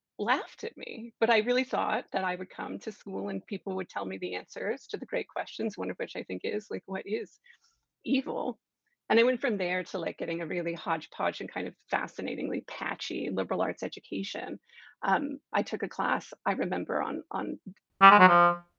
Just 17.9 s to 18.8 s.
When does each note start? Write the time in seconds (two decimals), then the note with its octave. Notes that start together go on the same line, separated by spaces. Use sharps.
18.02 G3
18.11 G#3
18.19 F#3
18.28 F3